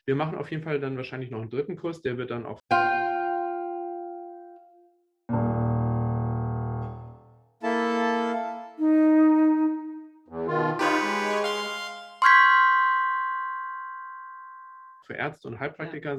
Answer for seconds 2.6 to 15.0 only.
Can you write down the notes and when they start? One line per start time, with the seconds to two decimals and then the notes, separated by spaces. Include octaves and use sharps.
2.71 F4 G5
5.29 D#1 A#2
7.63 A#3 E4 A4 A5
8.79 D#4
10.28 E2
10.47 B2 D#3 F4
10.79 D#4 F4 G4 B4 C#5
11.02 G#3
11.44 F5 C6
12.22 C6 C#6 F6 G6 G#6 B6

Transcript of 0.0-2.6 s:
wir machen auf jeden Fall dann wahrscheinlich noch einen dritten Kurs, der wird dann auch